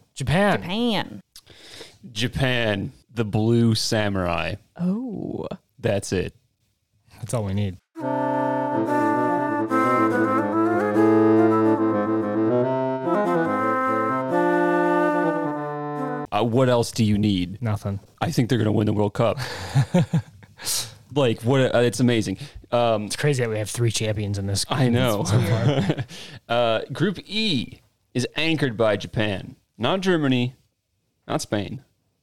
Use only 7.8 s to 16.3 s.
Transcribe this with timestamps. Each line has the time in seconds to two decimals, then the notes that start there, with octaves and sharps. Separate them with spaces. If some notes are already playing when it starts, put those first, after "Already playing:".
7.95 E4
8.01 C3 D4
8.74 A2
8.85 B2 D4
8.99 A2
9.13 B2
9.27 F3
9.37 C3
9.48 A2
9.58 A2
9.68 A2 C4
9.82 B2
9.96 A2
10.10 G#2 B3
10.17 A2
10.24 G#2 C4
10.32 A2
10.38 G#2 D4
10.52 A2 E4
10.66 F4
10.73 G#2
10.80 G#4
10.94 A2 G#4
11.36 F4
11.50 E4
11.64 D4
11.78 A2 C4
11.91 G#2
12.05 A2
12.20 G#2 C4
12.34 A2
12.47 B2
12.61 C3
13.03 F3 E4
13.14 G#3 C4
13.24 F3 C4
13.35 E3 B3
13.45 G#2 C4
13.59 A2
13.87 A2
14.08 C3
14.29 F3 D4
15.13 F3
15.23 E3
15.34 E3
15.44 D3
15.55 D3
15.96 C4
16.08 B3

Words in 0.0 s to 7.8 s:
Japan. Japan. Japan, the Blue Samurai. Oh. That's it. That's all we need.